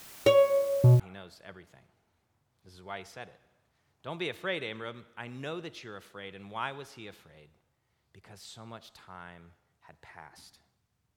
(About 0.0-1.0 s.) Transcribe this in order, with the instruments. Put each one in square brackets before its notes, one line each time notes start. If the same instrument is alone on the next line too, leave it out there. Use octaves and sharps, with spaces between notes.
[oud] C#5
[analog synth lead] B2